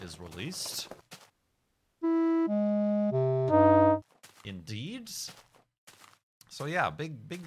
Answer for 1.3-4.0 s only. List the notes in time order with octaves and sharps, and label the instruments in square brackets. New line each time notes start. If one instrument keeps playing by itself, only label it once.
[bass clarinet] E4
G#3
C3
[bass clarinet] G2 [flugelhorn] D#4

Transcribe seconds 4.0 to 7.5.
Indeed. So yeah, big big